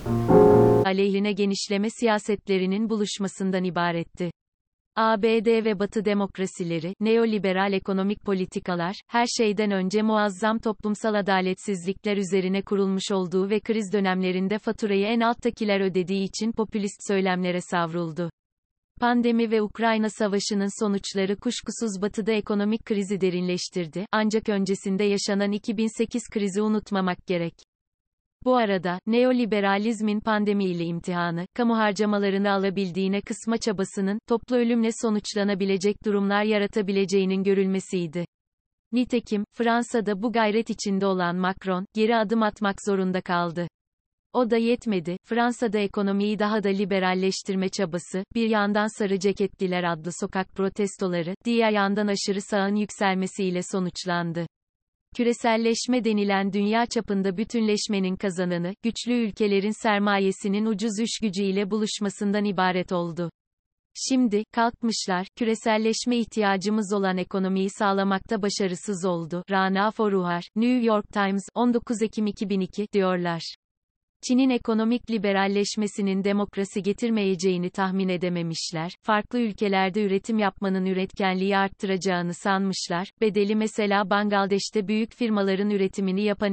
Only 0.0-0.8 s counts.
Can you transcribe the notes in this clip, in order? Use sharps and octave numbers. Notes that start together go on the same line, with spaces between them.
A#2
F3 G#3 C#4 F#4
A#2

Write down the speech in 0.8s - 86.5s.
aleyhine genişleme siyasetlerinin buluşmasından ibaretti. ABD ve Batı demokrasileri, neoliberal ekonomik politikalar, her şeyden önce muazzam toplumsal adaletsizlikler üzerine kurulmuş olduğu ve kriz dönemlerinde faturayı en alttakiler ödediği için popülist söylemlere savruldu. Pandemi ve Ukrayna Savaşı'nın sonuçları kuşkusuz Batı'da ekonomik krizi derinleştirdi, ancak öncesinde yaşanan 2008 krizi unutmamak gerek. Bu arada, neoliberalizmin pandemiyle imtihanı, kamu harcamalarını alabildiğine kısma çabasının, toplu ölümle sonuçlanabilecek durumlar yaratabileceğinin görülmesiydi. Nitekim, Fransa'da bu gayret içinde olan Macron, geri adım atmak zorunda kaldı. O da yetmedi, Fransa'da ekonomiyi daha da liberalleştirme çabası, bir yandan sarı ceketliler adlı sokak protestoları, diğer yandan aşırı sağın yükselmesiyle sonuçlandı. Küreselleşme denilen dünya çapında bütünleşmenin kazananı, güçlü ülkelerin sermayesinin ucuz iş gücüyle buluşmasından ibaret oldu. Şimdi, kalkmışlar, küreselleşme ihtiyacımız olan ekonomiyi sağlamakta başarısız oldu. Rana Foruhar, New York Times, 19 Ekim 2002, diyorlar. Çin'in ekonomik liberalleşmesinin demokrasi getirmeyeceğini tahmin edememişler, farklı ülkelerde üretim yapmanın üretkenliği arttıracağını sanmışlar, bedeli mesela Bangladeş'te büyük firmaların üretimini yapan